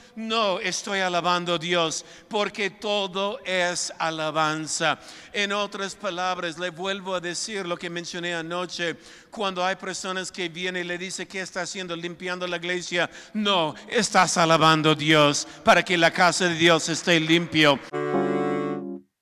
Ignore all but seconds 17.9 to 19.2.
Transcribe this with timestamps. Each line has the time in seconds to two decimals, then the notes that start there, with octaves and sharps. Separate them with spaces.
17.93 D3 F#4
18.14 G3 C#4 F4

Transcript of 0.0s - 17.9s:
No, estoy alabando a Dios porque todo es alabanza. En otras palabras, le vuelvo a decir lo que mencioné anoche, cuando hay personas que vienen y le dicen, ¿qué está haciendo? Limpiando la iglesia. No, estás alabando a Dios para que la casa de Dios esté limpio.